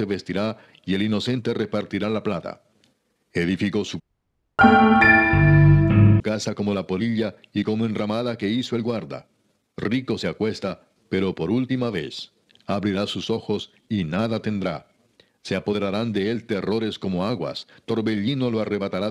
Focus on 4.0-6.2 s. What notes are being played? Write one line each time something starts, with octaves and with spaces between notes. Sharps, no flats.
A3 G5 F6
E4 A6 D7
G1
G#2 C#3 F#3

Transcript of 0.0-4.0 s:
vestirá, y el inocente repartirá la plata. Edificó su